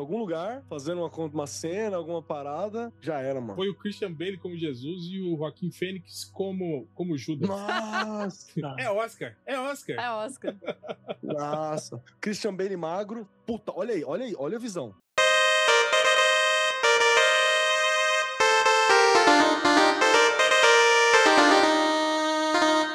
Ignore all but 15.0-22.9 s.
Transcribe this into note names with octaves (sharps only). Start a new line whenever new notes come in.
C5 D#5
A#4 D5
C5 D#5
C5 D#5
C5 D#5
A#4 D5
A#4 D5
C5 D#5
A4 C5
A4 C5
G4 A#4
F4 A4
D4 F4
D#4
D4 F4
D#4 G4
A4 C5
A#4 D5
C5 D#5
C5 D#5
A#4 D5
A4 C5
D#4 G4
D4 F4
D#4 G4
D#4
F4
D#4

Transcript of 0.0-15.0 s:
algum lugar, fazendo uma, uma cena, alguma parada, já era, mano. Foi o Christian Bale como Jesus e o Joaquim Fênix como, como Judas. Nossa! É Oscar, é Oscar. é Oscar. Nossa. Christian Bale magro. Puta, olha aí, olha aí, olha a visão.